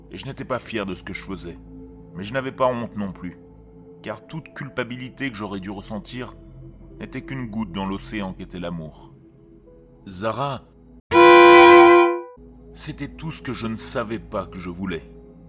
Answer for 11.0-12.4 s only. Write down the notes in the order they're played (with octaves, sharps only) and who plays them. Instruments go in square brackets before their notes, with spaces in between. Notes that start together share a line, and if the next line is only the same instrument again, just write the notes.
[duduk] F4 [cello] B4 G5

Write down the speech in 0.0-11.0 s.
et je n'étais pas fier de ce que je faisais. Mais je n'avais pas honte non plus car toute culpabilité que j'aurais dû ressentir n'était qu'une goutte dans l'océan qu'était l'amour. Zara,